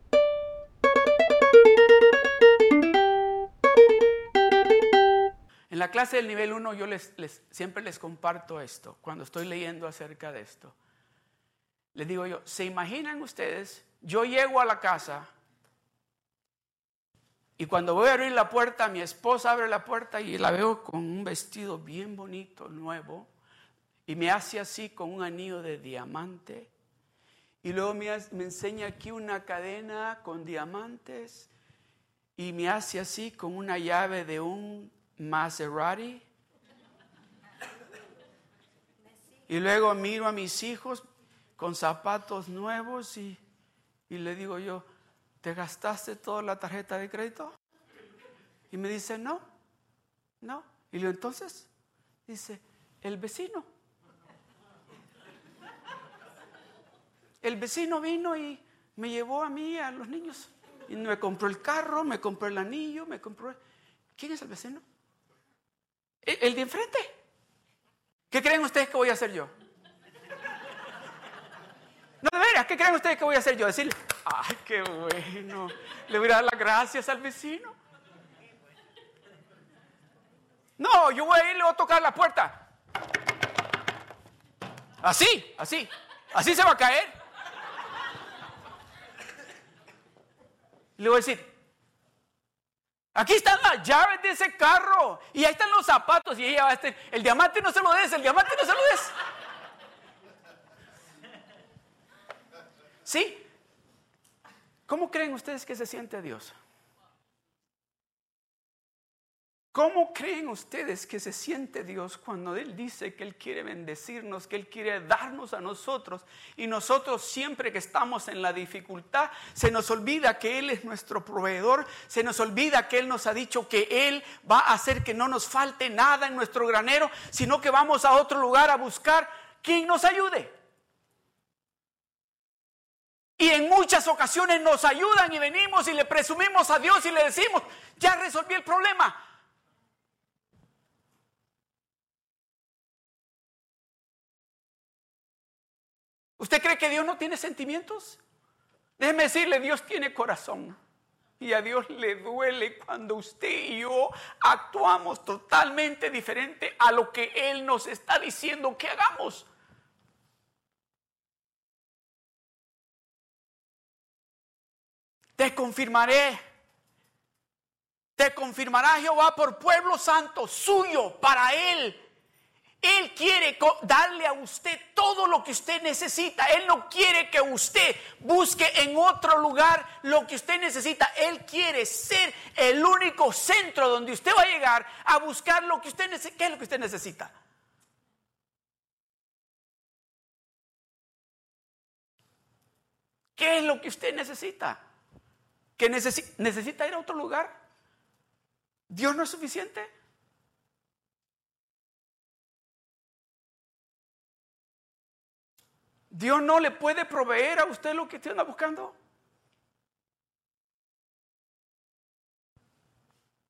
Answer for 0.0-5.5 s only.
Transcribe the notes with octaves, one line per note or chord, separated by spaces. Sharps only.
D5
C#5
C#5
D5
E5
D5
C#5
A#4
A4
A#4
A#4
A#4
C#5
C#5
A#4
A4
D4
E4
G4
C#5
A#4
A4
A#4
G4
G4
G4
A4
A4
G4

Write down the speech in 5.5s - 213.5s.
En la clase del nivel 1 yo siempre les comparto esto, cuando estoy leyendo acerca de esto. Les digo yo, ¿se imaginan ustedes? Yo llego a la casa y cuando voy a abrir la puerta, mi esposa abre la puerta y la veo con un vestido bien bonito, nuevo, y me hace así con un anillo de diamante. Y luego me, me enseña aquí una cadena con diamantes y me hace así con una llave de un Maserati. Y luego miro a mis hijos, con zapatos nuevos y, le digo yo, ¿te gastaste toda la tarjeta de crédito? Y me dice, no, no. Y digo, entonces, dice, el vecino. El vecino vino y me llevó a mí, a los niños, y me compró el carro, me compró el anillo, me compró... ¿Quién es el vecino? El, el de enfrente. ¿Qué creen ustedes que voy a hacer yo? No, de veras, ¿qué creen ustedes que voy a hacer yo? Decirle, ay, qué bueno, le voy a dar las gracias al vecino. No, yo voy a ir le voy a tocar la puerta. Así, así, así se va a caer. Le voy a decir, aquí están las llaves de ese carro y ahí están los zapatos y ella va a estar, el diamante no se lo des, el diamante no se lo des. ¿Sí? ¿Cómo creen ustedes que se siente Dios? ¿Cómo creen ustedes que se siente Dios cuando Él dice que Él quiere bendecirnos, que Él quiere darnos a nosotros y nosotros siempre que estamos en la dificultad se nos olvida que Él es nuestro proveedor, se nos olvida que Él nos ha dicho que Él va a hacer que no nos falte nada en nuestro granero, sino que vamos a otro lugar a buscar quien nos ayude? Y en muchas ocasiones nos ayudan y venimos y le presumimos a Dios y le decimos, ya resolví el problema. ¿Usted cree que Dios no tiene sentimientos? Déjeme decirle, Dios tiene corazón. Y a Dios le duele cuando usted y yo actuamos totalmente diferente a lo que Él nos está diciendo que hagamos. Te confirmaré. Te confirmará Jehová por pueblo santo suyo para él. Él quiere darle a usted todo lo que usted necesita. Él no quiere que usted busque en otro lugar lo que usted necesita. Él quiere ser el único centro donde usted va a llegar a buscar lo que usted necesita. ¿Qué es lo que usted necesita? ¿Qué es lo que usted necesita? ¿Que necesita ir a otro lugar? ¿Dios no es suficiente? Dios no le puede proveer a usted lo que usted anda buscando.